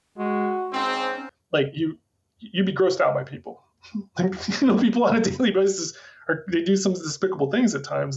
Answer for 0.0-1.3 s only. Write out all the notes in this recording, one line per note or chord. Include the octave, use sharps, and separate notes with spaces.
G#3 F#4
G#2 C4 C#4